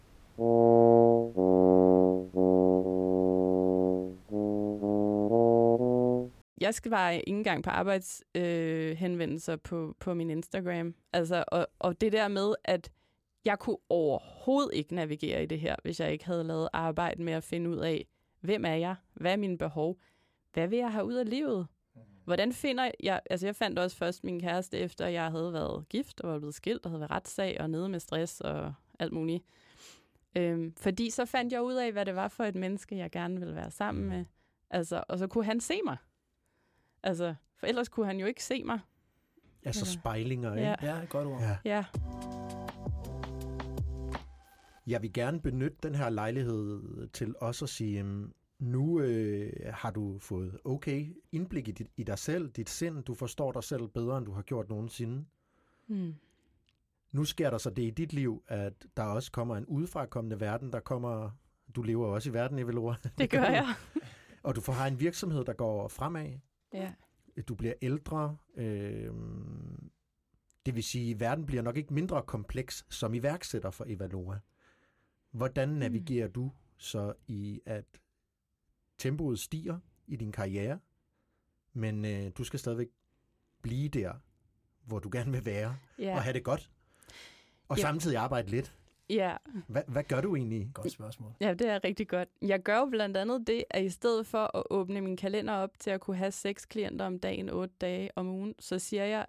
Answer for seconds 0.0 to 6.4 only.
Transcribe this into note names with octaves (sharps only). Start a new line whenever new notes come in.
A#2
F#2
F#2
F#2
G#2
G#2
A#2
B2